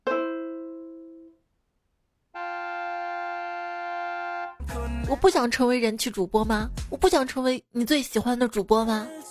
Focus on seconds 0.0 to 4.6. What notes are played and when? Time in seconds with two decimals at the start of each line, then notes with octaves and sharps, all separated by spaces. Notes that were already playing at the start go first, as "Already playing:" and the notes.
0.07 E4 C5
2.35 F4 F5 G5 A5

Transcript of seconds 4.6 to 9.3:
我不想成为人气主播吗？我不想成为你最喜欢的主播吗？